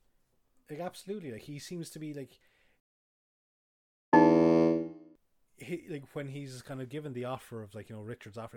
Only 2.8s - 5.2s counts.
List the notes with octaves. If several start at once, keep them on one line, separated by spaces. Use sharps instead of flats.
E2 D#4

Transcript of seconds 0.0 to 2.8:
Like absolutely, like he seems to be like,